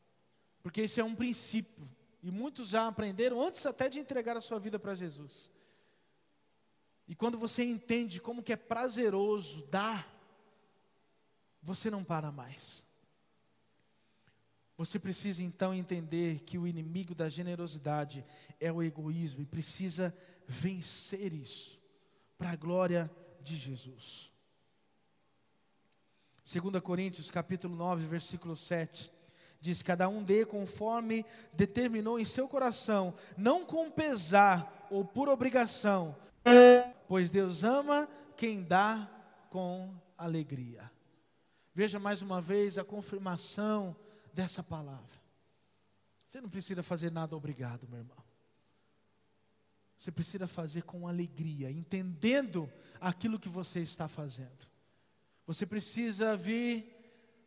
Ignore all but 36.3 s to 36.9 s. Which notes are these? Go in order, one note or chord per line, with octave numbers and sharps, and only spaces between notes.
B3